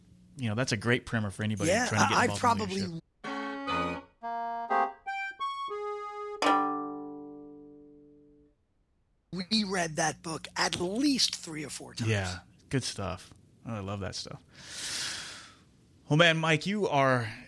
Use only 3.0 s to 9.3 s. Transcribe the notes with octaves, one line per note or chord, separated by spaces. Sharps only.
G#3 C#4
F2 A3 B4 D#6
A#3
A3 A#3 C4 G4 G#4
G5
C#6
G#4
D3 G3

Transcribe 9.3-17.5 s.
reread that book at least three or four times. Yeah, good stuff. Oh, I love that stuff. Well, man, Mike, you are.